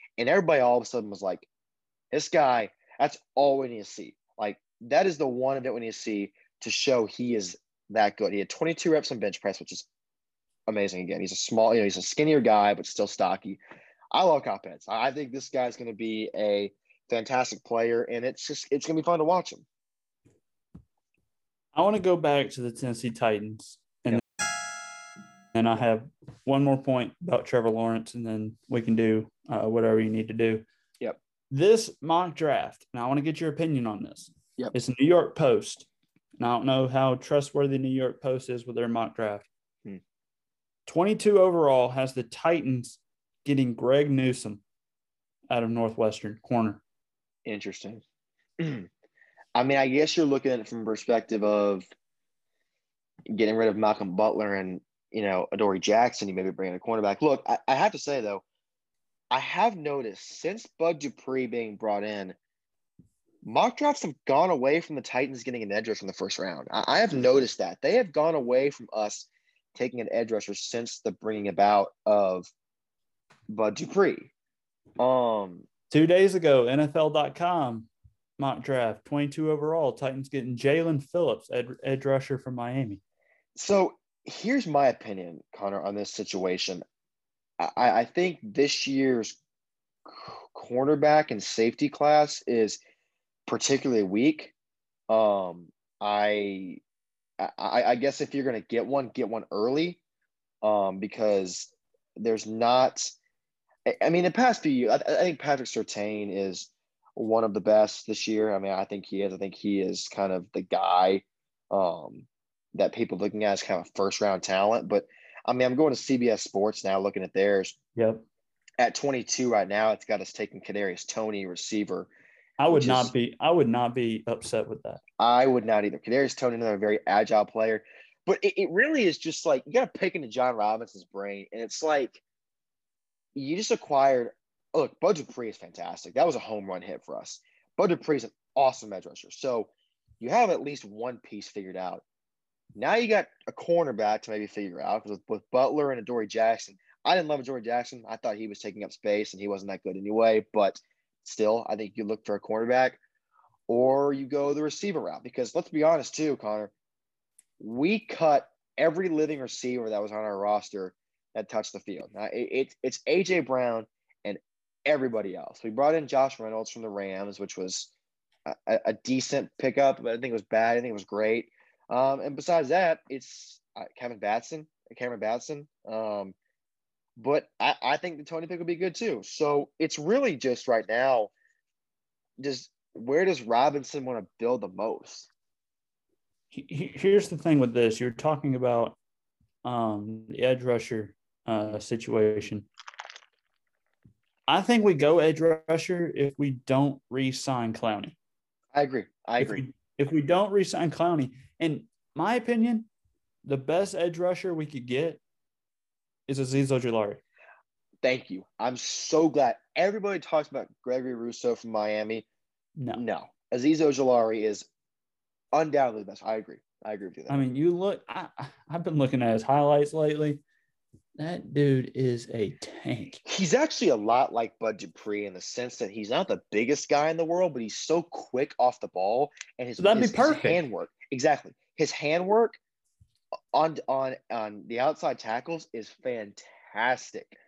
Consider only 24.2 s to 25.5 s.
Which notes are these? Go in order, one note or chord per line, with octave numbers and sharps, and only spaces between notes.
E5 F5 G#5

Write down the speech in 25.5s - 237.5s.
then I have one more point about Trevor Lawrence, and then we can do uh, whatever you need to do. Yep. This mock draft, and I want to get your opinion on this. Yep. It's New York Post. And I don't know how trustworthy New York Post is with their mock draft. Hmm. 22 overall has the Titans getting Greg Newsome out of Northwestern corner. Interesting. I mean, I guess you're looking at it from perspective of getting rid of Malcolm Butler and, you know, Adoree Jackson, you maybe bring in a cornerback. Look, I, I have to say, though, I have noticed since Bud Dupree being brought in, mock drafts have gone away from the Titans getting an edge rusher in the first round. I, I have noticed that. They have gone away from us taking an edge rusher since the bringing about of Bud Dupree. Um, two days ago, NFL.com mock draft, 22 overall. Titans getting Jaelan Phillips, ed, edge rusher from Miami. So here's my opinion, Connor, on this situation. I, I think this year's cornerback and safety class is particularly weak. Um, I, I, I guess if you're going to get one, get one early, um, because there's not I mean, the past few years, I, I think Patrick Surtain is one of the best this year. I mean, I think he is. I think he is kind of the guy um, that people looking at as kind of first round talent. But I mean, I'm going to CBS Sports now, looking at theirs. Yep. At 22 right now, it's got us taking Kadarius Toney, receiver. I would not is, be. I would not be upset with that. I would not either. Kadarius Toney, another very agile player, but it, it really is just like you got to pick into Jon Robinson's brain, and it's like you just acquired. Look, Bud Dupree is fantastic. That was a home run hit for us. Bud Dupree is an awesome edge rusher. So you have at least one piece figured out. Now you got a cornerback to maybe figure out because with, with, Butler and Adoree Jackson, I didn't love Adoree Jackson. I thought he was taking up space and he wasn't that good anyway. But still, I think you look for a cornerback or you go the receiver route because let's be honest too, Connor. We cut every living receiver that was on our roster that touched the field. Now, it, it, it's AJ Brown and everybody else. We brought in Josh Reynolds from the Rams, which was a, a decent pickup, but I think it was bad. I think it was great. Um, and besides that, it's uh, Kevin Batson, Cameron Batson. Um, but I, I think the Toney pick would be good too. So it's really just right now, just where does Robinson want to build the most? Here's the thing with this: you're talking about um, the edge rusher uh, situation. I think we go edge rusher if we don't re-sign Clowney. I agree. I agree. If we, if we don't re-sign Clowney, in my opinion, the best edge rusher we could get is Azeez Ojulari. Thank you. I'm so glad. Everybody talks about Gregory Rousseau from Miami. No. No. Azeez Ojulari is undoubtedly the best. I agree. I agree with you. There. I mean, you look. I, I've been looking at his highlights lately. That dude is a tank. He's actually a lot like Bud Dupree in the sense that he's not the biggest guy in the world, but he's so quick off the ball and his, so that'd his, be perfect. His handwork. Exactly. His handwork on on on the outside tackles is fantastic.